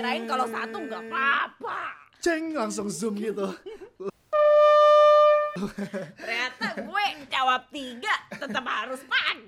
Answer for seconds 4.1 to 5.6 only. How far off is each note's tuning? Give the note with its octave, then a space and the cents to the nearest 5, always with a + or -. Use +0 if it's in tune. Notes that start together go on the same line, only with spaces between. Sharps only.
D5 +30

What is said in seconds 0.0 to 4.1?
Kirain kalau satu nggak apa-apa. ceng langsung zoom gitu.